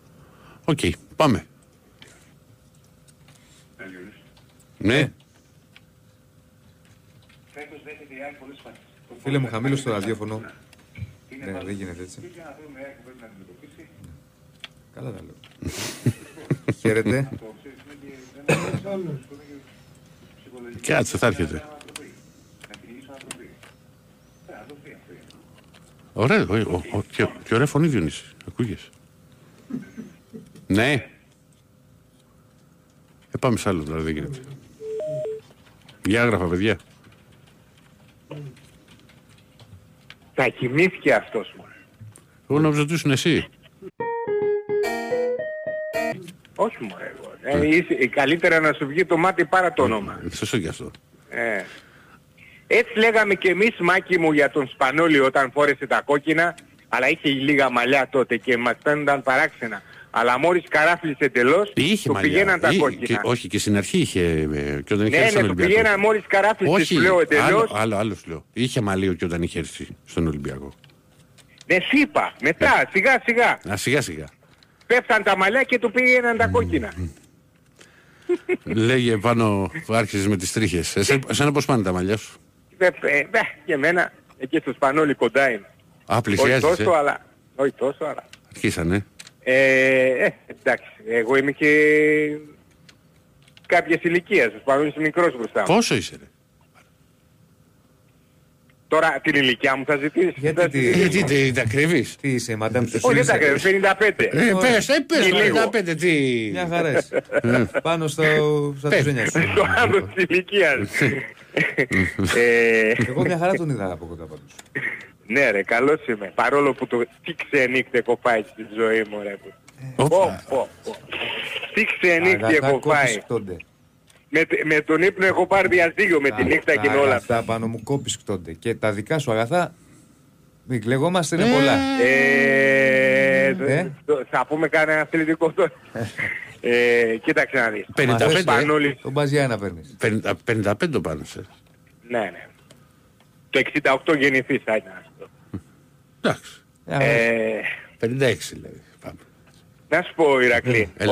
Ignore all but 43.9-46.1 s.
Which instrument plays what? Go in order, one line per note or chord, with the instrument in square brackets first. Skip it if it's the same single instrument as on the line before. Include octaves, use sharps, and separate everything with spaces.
[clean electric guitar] A#4
G#4
G#4
G#4
[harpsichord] A#3 E4 G4 A#4
[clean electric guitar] B4
D#5
D#5
[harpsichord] A#3 D#4 A#4 [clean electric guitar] E5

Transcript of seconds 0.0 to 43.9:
Οκ, πάμε. Ναι. Φίλε μου, χαμήλωσε το ραδιόφωνο. Ναι, δεν γίνεται έτσι. Καλά τα λέω. Χαίρετε. Κάτσε, θα έρχεται. Ωραία, ο, ο, ο, και, και ωραία φωνή Διονύση. Ακούγες. Ναι. Ε, πάμε σε άλλο τώρα, δεν γίνεται. Για έγραφα, παιδιά. Θα κοιμήθηκε αυτός μου. Εγώ νόμιζα ότι ήσουν εσύ.